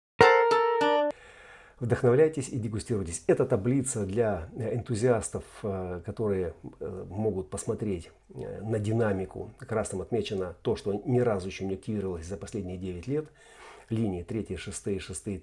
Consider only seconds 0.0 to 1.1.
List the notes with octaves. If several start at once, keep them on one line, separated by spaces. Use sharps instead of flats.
A4 A#4 C5 F#5
A4
D4